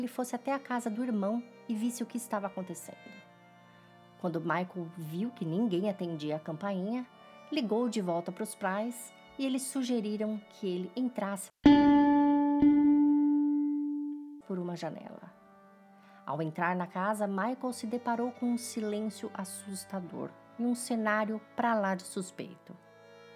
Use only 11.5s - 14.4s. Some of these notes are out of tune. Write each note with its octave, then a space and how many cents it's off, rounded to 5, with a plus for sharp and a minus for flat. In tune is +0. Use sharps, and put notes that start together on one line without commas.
D4 -30
D4 -10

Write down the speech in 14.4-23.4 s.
por uma janela. Ao entrar na casa, Michael se deparou com um silêncio assustador e um cenário para lá de suspeito.